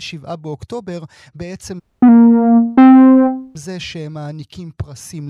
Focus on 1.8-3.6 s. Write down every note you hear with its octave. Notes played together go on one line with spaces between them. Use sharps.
B3
A#3
C4